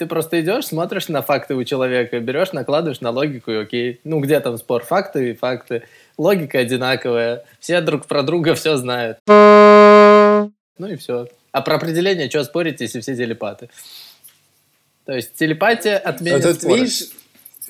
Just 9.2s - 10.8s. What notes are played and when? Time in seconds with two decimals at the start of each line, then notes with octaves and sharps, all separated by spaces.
9.29 G#3